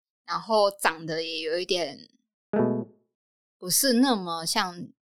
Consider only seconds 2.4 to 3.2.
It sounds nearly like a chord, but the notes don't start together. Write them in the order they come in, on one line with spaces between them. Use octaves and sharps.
G#3 A3 B2